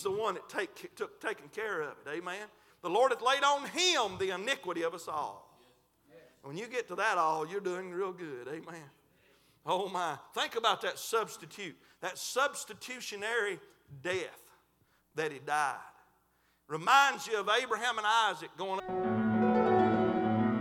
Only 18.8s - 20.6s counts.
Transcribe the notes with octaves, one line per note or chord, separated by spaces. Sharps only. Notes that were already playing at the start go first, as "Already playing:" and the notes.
Already playing: F#4
F#3
A2
A2
F#3
B4
F#3
A4
A2 F#4
A2 E4
F#3
F#3
A2
B2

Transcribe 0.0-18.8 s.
the one that take, took taking care of it. Amen. The Lord hath laid on him the iniquity of us all. When you get to that all, you're doing real good. Amen. Oh my. Think about that substitute, that substitutionary death that he died. Reminds you of Abraham and Isaac going